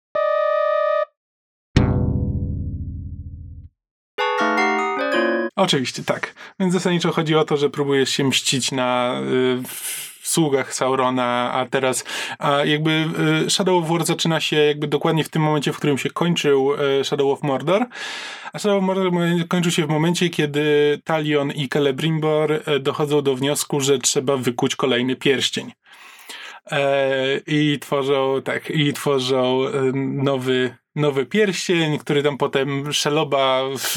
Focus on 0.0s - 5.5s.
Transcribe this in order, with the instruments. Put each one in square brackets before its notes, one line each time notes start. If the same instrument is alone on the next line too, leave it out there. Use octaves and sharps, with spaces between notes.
[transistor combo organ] D5 D#5
[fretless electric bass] E1 C#2 G2 B2
[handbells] G#4 B4 G#5 A5 C#6
A3 D#4 F5 C#6 F6 A#6
G4 F#5 A#5 C7
D#6
C#4 C5 D5
A#3 E4 F4 C#5 G#6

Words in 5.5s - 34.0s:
Oczywiście, tak. Więc zasadniczo chodzi o to, że próbujesz się mścić na y, w sługach Saurona, a teraz a jakby y, Shadow of War zaczyna się jakby dokładnie w tym momencie, w którym się kończył y, Shadow of Mordor. A Shadow of Mordor mo- kończył się w momencie, kiedy Talion i Celebrimbor y, dochodzą do wniosku, że trzeba wykuć kolejny pierścień. E, I tworzą, tak, i tworzą e, nowy, nowy pierścień, który tam potem Szeloba,